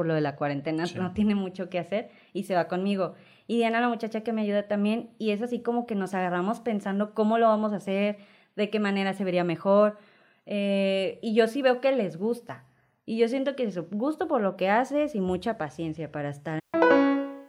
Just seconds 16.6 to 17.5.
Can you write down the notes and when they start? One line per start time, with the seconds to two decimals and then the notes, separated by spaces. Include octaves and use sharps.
16.74 E4
16.82 B4
16.91 C#4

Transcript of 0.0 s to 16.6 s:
lo de la cuarentena no tiene mucho que hacer y se va conmigo. Y Diana, la muchacha que me ayuda también, y es así como que nos agarramos pensando cómo lo vamos a hacer, de qué manera se vería mejor. Eh, y yo sí veo que les gusta. Y yo siento que es gusto por lo que haces y mucha paciencia para estar